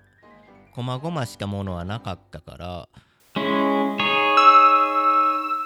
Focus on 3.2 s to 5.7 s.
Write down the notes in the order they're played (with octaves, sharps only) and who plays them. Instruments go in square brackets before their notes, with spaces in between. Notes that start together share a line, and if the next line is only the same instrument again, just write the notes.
[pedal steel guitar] G#3 C#4 E4
D#4 G#4 C#5
[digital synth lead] E6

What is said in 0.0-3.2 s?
こまごましたものはなかったから